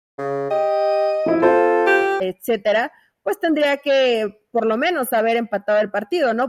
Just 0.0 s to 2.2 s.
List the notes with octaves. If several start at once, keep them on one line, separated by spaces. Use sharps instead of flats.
C#3
G4 D#5
F3 E4
C4 F4 A4 C5
G4